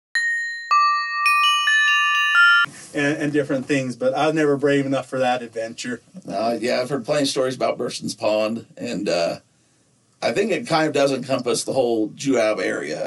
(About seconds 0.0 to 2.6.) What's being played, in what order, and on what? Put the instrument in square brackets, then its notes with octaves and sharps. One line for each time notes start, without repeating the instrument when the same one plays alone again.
[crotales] A#6
D6
D#7
F#7
A6
F7
F7
F6